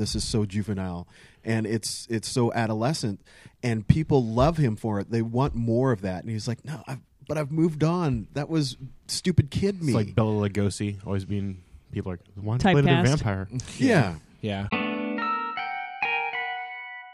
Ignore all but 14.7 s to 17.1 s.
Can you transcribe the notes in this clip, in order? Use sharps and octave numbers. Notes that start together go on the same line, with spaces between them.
A3 B3 D4
A#4 E6
F#5 G5
A#4 G5 G#5
F#5 B5